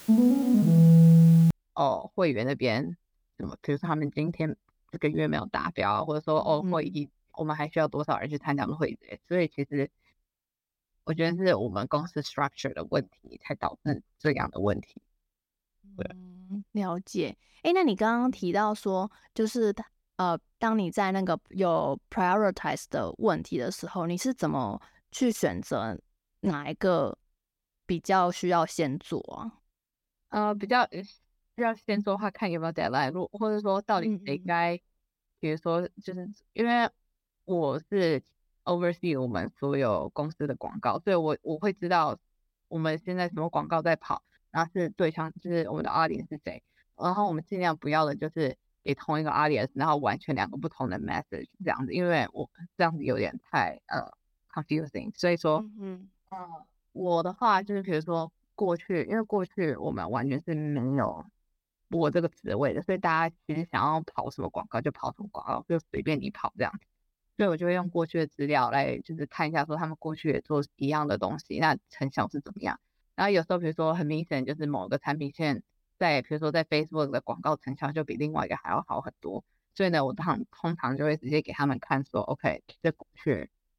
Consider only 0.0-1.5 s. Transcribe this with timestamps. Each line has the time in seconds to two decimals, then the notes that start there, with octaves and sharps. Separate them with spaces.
0.08 A3
0.18 B3
0.30 C#4
0.42 B3
0.54 G#3
0.62 D#3
0.66 E3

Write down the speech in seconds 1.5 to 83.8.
哦，会员那边什么，比如说他们今天这个月没有达标，或者说哦，会议我们还需要多少人去参加我们会议，所以其实 我觉得是我们公司 structure 的问题才导致这样的问题。对。了解，哎，那你刚刚提到说，就是 呃，当你在那个有 prioritize 的问题的时候，你是怎么 去选择哪一个比较需要先做啊？呃，比较 需要先做的话，看有没有 deadline，如或者说到底谁该，嗯、比如说就是因为我是 oversee 我们所有公司的广告，所以我我会知道 我们现在什么广告在跑，然后是对象就是我们的 audience 是谁，然后我们尽量不要的就是给同一个 audience，然后完全两个不同的 message 这样子，因为我这样子有点太呃 confusing，所以说嗯嗯。呃我的话就是，比如说过去，因为过去我们完全是没有我这个职位的，所以大家其实想要跑什么广告就跑什么广告，就随便你跑这样子。所以我就会用过去的资料来，就是看一下说他们过去也做一样的东西，那成效是怎么样。然后有时候比如说很明显就是某个产品线 在，比如说在 Facebook 的广告成效就比另外一个还要好很多。所以呢，我通通常就会直接给他们看说，OK，这过去